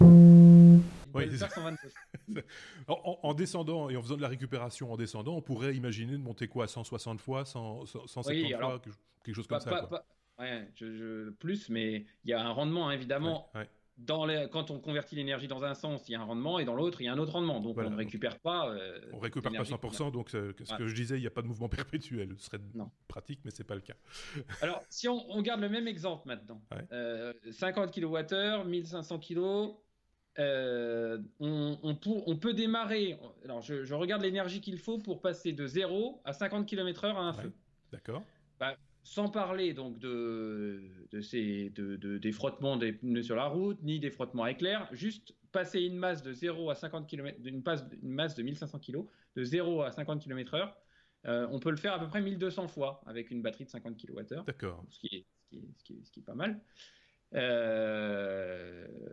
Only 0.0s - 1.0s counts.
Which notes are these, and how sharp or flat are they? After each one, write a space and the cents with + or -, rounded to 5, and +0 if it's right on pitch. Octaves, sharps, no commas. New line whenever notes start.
F3 -35